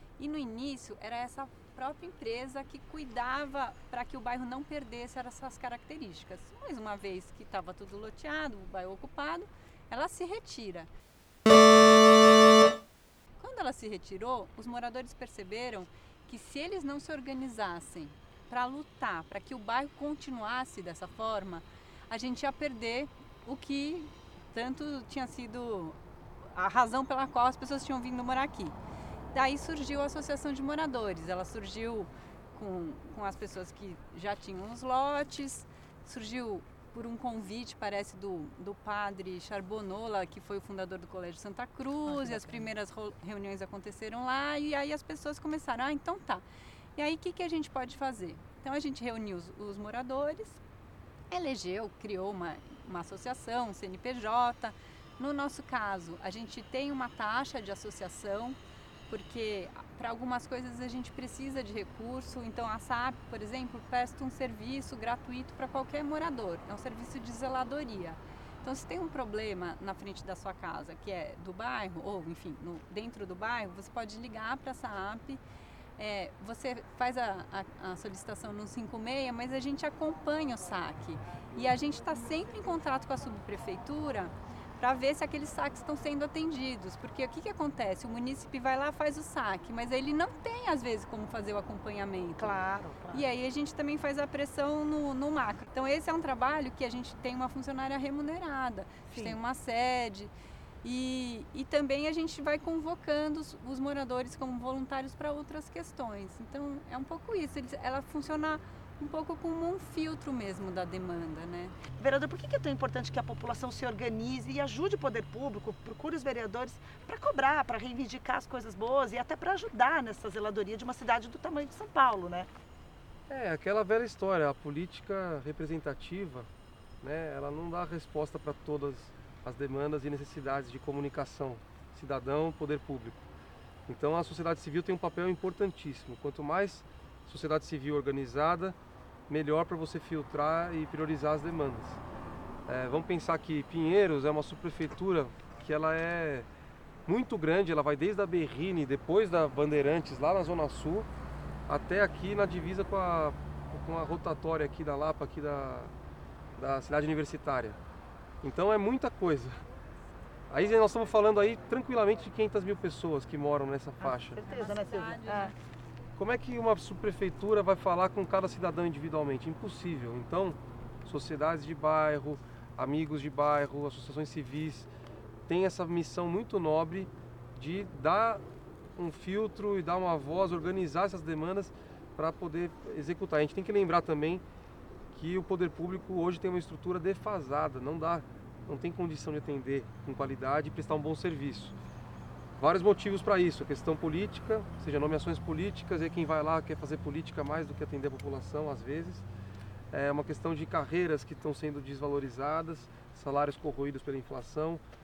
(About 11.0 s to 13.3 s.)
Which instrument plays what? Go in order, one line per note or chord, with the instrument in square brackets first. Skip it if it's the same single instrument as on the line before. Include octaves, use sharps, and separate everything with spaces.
[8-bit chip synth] A3 D5